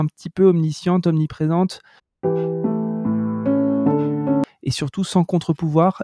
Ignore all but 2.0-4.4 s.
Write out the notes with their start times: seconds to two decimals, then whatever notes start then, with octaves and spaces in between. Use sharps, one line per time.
2.23 E3 G4
2.64 A3
3.05 A2
3.46 C#4
3.86 D3 A4
4.27 C#4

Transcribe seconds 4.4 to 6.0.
et surtout sans contre-pouvoir.